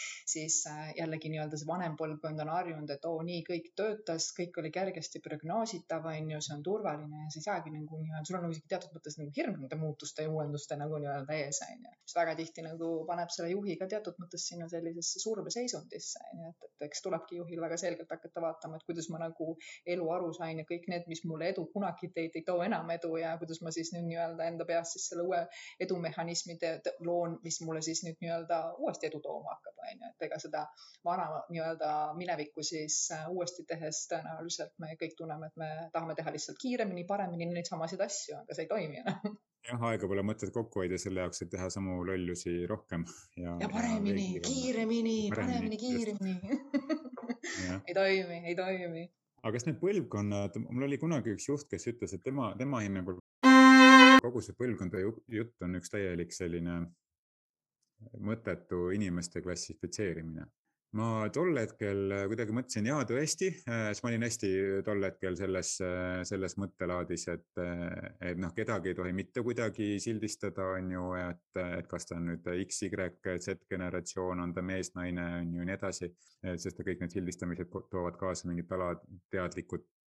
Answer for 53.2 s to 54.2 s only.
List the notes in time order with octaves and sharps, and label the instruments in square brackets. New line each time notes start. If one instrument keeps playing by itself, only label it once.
[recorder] C4 [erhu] C5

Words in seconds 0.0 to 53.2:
siis äh, jällegi nii-öelda see vanem põlvkond on harjunud, et oo, nii kõik töötas, kõik oli kergesti prognoositav, on ju, see on turvaline ja sa ei saagi nagu nii-öelda, sul on nagu isegi teatud mõttes nagu hirm nende muutuste ja uuenduste nagu nii-öelda ees, on ju. mis väga tihti nagu paneb selle juhi ka teatud mõttes sinna sellisesse surveseisundisse, on ju, et, et eks tulebki juhil väga selgelt hakata vaatama, et kuidas ma nagu elu aru sain ja kõik need, mis mul mulle edu kunagi teid ei too enam edu ja kuidas ma siis nüüd nii-öelda enda peas siis selle uue edumehhanismi loon, mis mulle siis nüüd nii-öelda uuesti edu tooma hakkab, on ju, et ega seda vana nii-öelda minevikku siis äh, uuesti tehes tõenäoliselt me kõik tunneme, et me tahame teha lihtsalt kiiremini, paremini neid samasid asju, aga see ei toimi enam. Jah, aega pole mõtet kokku hoida selle jaoks, et teha samu lollusi rohkem ja. ja paremini, kiiremini, paremini, kiiremini. Ei toimi, ei toimi aga kas need põlvkonnad, mul oli kunagi üks juht, kes ütles, et tema, tema hinnangul